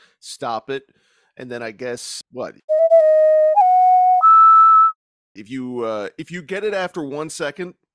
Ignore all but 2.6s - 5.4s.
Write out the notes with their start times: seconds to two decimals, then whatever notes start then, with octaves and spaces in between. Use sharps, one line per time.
2.69 D#5
2.79 E5
2.90 E5
3.00 D#5
3.55 G#5
3.61 F#5
4.22 E6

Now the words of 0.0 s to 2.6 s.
stop it, and then I guess what?